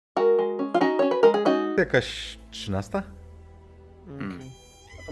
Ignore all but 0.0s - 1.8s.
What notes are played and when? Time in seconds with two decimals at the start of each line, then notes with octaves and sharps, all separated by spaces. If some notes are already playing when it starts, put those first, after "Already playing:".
0.16 G#3 F#4 A#4
0.39 G#3
0.59 C#4
0.74 F4
0.81 C#4 D#4 F#4
0.99 C#4 C#5
1.11 B4
1.23 G#3 A#4
1.34 G#4
1.45 C#4 D#4 F#4